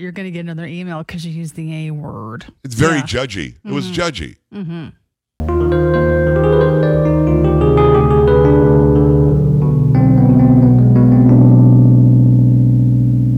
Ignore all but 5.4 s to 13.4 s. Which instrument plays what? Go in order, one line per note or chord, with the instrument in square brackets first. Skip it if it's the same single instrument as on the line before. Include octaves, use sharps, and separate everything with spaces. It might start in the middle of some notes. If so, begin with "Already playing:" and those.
Already playing: [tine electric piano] D#2
F4
D#3
C5
D#2 C5
D#3
G4
G#4
B4
D#3 C5
D5
D2
D#4
D2 F4
G4
C3 G#4
G#4
D2 G4
G#4
D3 B4
D4
D2
D3
B1
B2
B1 C4
B3
B2
C4
B1 B3
G#3
B2 B3
C4
B1 D4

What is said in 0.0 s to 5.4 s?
You're going to get another email because you used the A word. it's very Yeah. judgy? It was judgy. Mm-hmm.